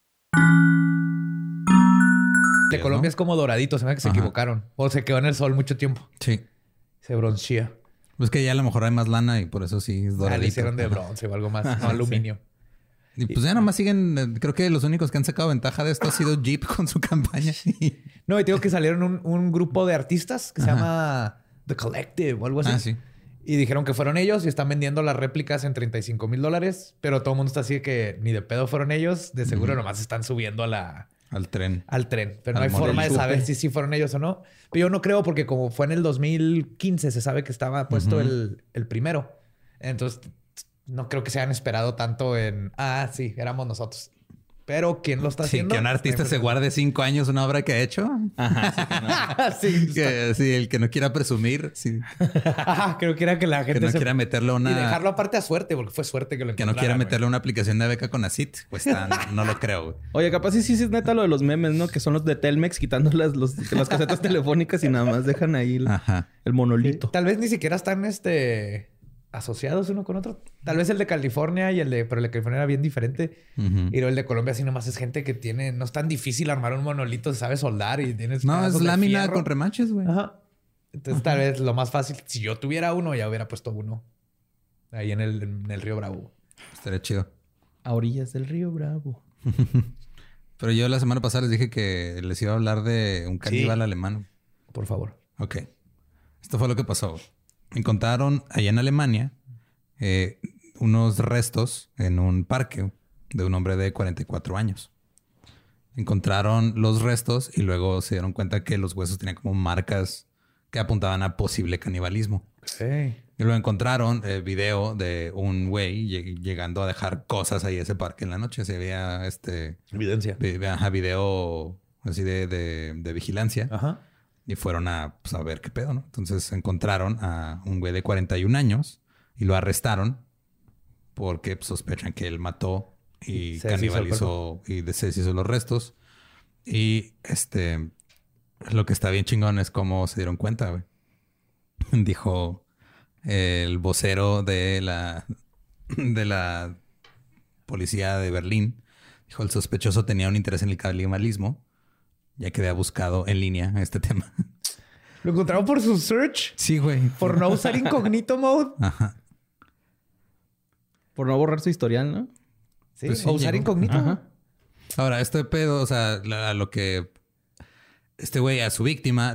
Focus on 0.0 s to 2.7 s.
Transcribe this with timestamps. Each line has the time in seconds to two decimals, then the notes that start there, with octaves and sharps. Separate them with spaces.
0.33 E3 C#4 F#6
1.67 F#3 B3 E6
2.00 F#6
2.35 F#6
2.44 E6
2.54 F#6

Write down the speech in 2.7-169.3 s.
de Colombia ¿no? es como doradito. Se me que se Ajá. equivocaron. O se quedó en el sol mucho tiempo. Sí. Se broncea. Pues que ya a lo mejor hay más lana y por eso sí es Ah, doradito. le hicieron de bronce o algo más. no aluminio. Y pues ya nomás siguen, eh, creo que los únicos que han sacado ventaja de esto ha sido Jeep con su campaña. No, y tengo que salieron un, un grupo de artistas que se llama The Collective o algo así. Ah, sí. Y dijeron que fueron ellos y están vendiendo las réplicas en 35 mil dólares, pero todo el mundo está así de que ni de pedo fueron ellos. De seguro nomás están subiendo a la, Al tren. al tren, pero no hay forma de saber si sí fueron ellos o no. Pero yo no creo porque como fue en el 2015 se sabe que estaba puesto el, el primero. Entonces no creo que se hayan esperado tanto en, ah, sí, éramos nosotros. Pero ¿quién lo está Sí, haciendo? que un artista se guarde cinco años una obra que ha hecho. sí, Que sí, el que no quiera presumir, sí. Ajá, creo que era que la gente que no se- quiera meterle una. Y dejarlo aparte a suerte, porque fue suerte que lo que no quiera güey. meterle una aplicación de beca con ACIT. Pues está- no, no lo creo, güey. Oye, capaz sí, sí, sí es neta lo de los memes, ¿no? Que son los de Telmex quitando las, los- las casetas telefónicas y nada más dejan ahí el, Ajá. el monolito. Tal vez ni siquiera están este asociados uno con otro. Tal vez el de California y el de, pero el de California era bien diferente. Ujú. Y luego el de Colombia así nomás es gente que tiene, no es tan difícil armar un monolito, se sabe soldar y tienes No, es de lámina con remaches, güey. Ajá. Entonces tal vez lo más fácil, si yo tuviera uno, ya hubiera puesto uno ahí en el, en el río Bravo. Estaría chido. A orillas del río Bravo. Pero yo la semana pasada les dije que les iba a hablar de un caníbal alemán. Por favor. Ok. Esto fue lo que pasó. Encontraron allá en Alemania eh, unos restos en un parque de un hombre de 44 años. Encontraron los restos y luego se dieron cuenta que los huesos tenían como marcas que apuntaban a posible canibalismo. Sí. Y luego encontraron el video de un güey lleg- llegando a dejar cosas ahí a ese parque en la noche. Se veía este Evidencia. vi- ajá, video así de, de- de vigilancia. Ajá. Y fueron a, pues, a ver qué pedo, ¿no? Entonces encontraron a un güey de 41 años y lo arrestaron porque pues, sospechan que él mató y Se canibalizó y deshizo los restos. Y este, lo que está bien chingón es cómo se dieron cuenta, güey. Dijo el vocero de la, de la policía de Berlín. Dijo, el sospechoso tenía un interés en el canibalismo ya que había buscado en línea este tema. Lo encontraron por su search, Sí, güey. por no usar incognito mode. Ajá. Por no borrar su historial, ¿no? Sí, Pues sí, o usar llegó. incógnito. Ajá. Ahora, este pedo, o sea, la- a lo que este güey a su víctima